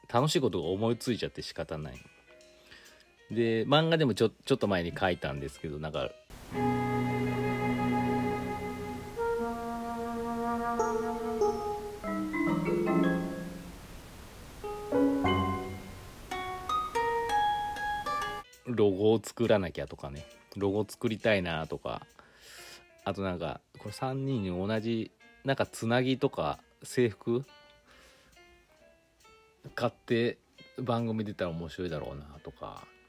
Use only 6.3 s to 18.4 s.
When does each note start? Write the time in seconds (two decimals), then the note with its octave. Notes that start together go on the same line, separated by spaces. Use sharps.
6.52 F#2 B2 G#4
9.16 A#4
9.38 A#3
10.79 A4
11.41 G#4
12.04 G3 D#4
12.33 D4 E4
12.47 E3 F#3 G#3 C#5 A#5 D6
12.65 F4 G#4 A4 B4
12.86 F3 G3 C#4 E4 D#5 G5
13.02 F3 C5 C#6
14.64 G#4
14.92 C#4 B4
15.24 F#2 G3 F#4 C6 C7 F#7
16.31 F#4
16.69 D#6
16.95 A#4
17.29 G#5
17.76 G#5
18.06 D5
18.22 G#4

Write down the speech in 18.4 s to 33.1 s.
ロゴを作らなきゃとかね、ロゴ作りたいなとか、あとなんか、これ3人に同じ、なんかつなぎとか制服？買って番組出たら面白いだろうなとか、